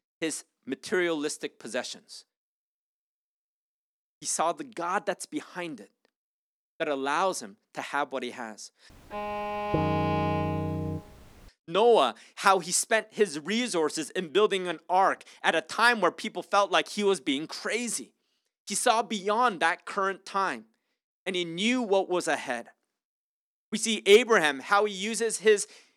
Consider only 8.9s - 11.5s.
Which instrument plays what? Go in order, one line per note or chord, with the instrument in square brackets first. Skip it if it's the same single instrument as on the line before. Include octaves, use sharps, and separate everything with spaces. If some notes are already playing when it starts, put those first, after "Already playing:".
[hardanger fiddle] G#3
[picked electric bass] F#2 D#3